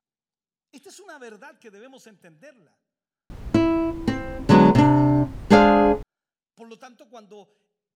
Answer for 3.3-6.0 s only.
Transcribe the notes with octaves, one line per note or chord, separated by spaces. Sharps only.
E4
C4
D3 F#3 G#3 B3 D4
C3 D4
G#3 D4 G#4 C5 D5 F5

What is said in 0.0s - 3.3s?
Esta es una verdad que debemos entenderla.